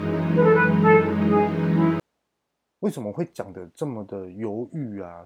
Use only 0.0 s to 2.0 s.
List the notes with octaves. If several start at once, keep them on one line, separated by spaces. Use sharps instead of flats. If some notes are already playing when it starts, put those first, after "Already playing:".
Already playing: F#2 E3 G#3 D#4
B4
A4
B4
A4
G#4
E4